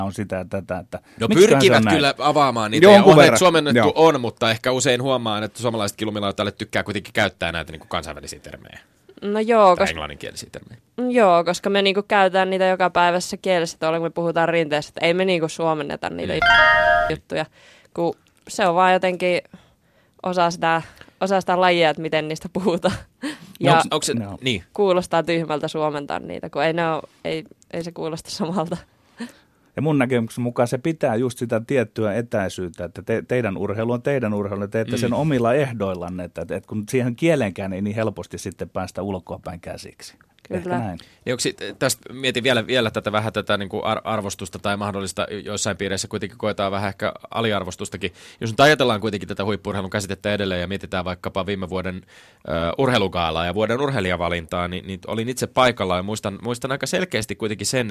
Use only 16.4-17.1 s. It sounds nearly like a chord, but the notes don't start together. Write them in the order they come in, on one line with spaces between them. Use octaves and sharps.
F5 G6 A#5 G#6 D#5